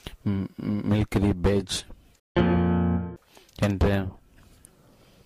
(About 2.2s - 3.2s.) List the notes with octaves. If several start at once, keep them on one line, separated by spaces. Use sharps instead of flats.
F2 A#2 F3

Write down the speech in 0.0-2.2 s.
மில்கிரி பேஜ்